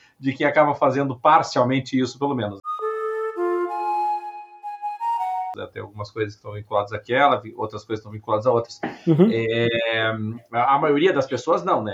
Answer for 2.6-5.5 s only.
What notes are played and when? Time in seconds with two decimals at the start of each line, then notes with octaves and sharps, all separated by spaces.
2.65 D#6
2.81 A4
3.36 F4
3.69 G#5
4.63 G#5
4.82 G#5
5.00 A#5
5.19 F#5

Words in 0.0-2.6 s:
de quem acaba fazendo parcialmente isso, pelo menos.